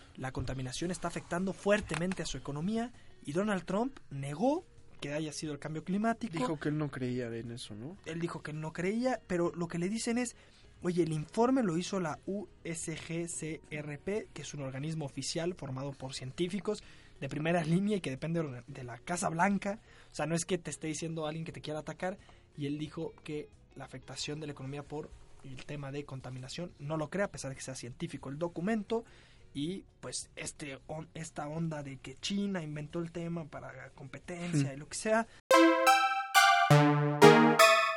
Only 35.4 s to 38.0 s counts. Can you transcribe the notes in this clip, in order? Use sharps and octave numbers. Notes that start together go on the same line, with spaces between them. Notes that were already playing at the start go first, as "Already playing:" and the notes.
E4 C5
G5 E6
F5 G5 D6 F#6
D3
D#3 A#3 G#4 A#4
E5 C#6 D#6 A6 D#7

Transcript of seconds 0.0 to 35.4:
la contaminación está afectando fuertemente a su economía y Donald Trump negó que haya sido el cambio climático. Dijo que él no creía en eso, ¿no? Él dijo que no creía, pero lo que le dicen es, oye, el informe lo hizo la USGCRP, que es un organismo oficial formado por científicos de primera línea y que depende de la Casa Blanca. O sea, no es que te esté diciendo alguien que te quiera atacar. Y él dijo que la afectación de la economía por el tema de contaminación no lo cree, a pesar de que sea científico el documento. Y pues este on- esta onda de que China inventó el tema para competencia y lo que sea,